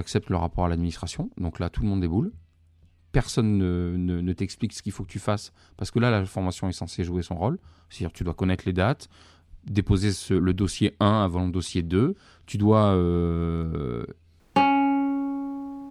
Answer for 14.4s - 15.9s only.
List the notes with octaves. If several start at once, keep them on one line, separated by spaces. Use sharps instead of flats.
C#4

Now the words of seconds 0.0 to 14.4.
acceptes le rapport à l'administration. Donc là, tout le monde déboule. Personne ne, t'explique ce qu'il faut que tu fasses. Parce que là, la formation est censée jouer son rôle. C'est-à-dire tu dois connaître les dates, déposer le dossier 1 avant le dossier 2. Tu dois euh,